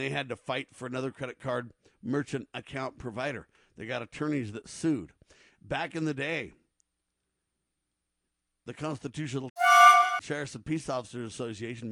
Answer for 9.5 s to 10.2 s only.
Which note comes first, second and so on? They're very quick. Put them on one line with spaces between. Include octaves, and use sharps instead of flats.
F5 F#5 D6 C#6